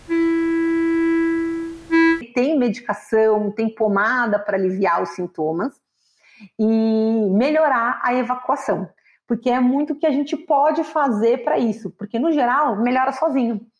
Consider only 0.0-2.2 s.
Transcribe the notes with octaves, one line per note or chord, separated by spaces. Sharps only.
E4
E4